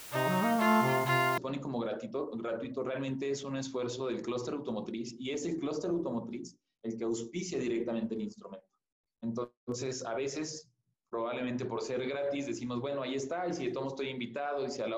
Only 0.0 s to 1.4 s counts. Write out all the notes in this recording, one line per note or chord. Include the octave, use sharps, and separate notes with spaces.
C3 D#4
F#3
A#3
A3 F4
C3
C3 F4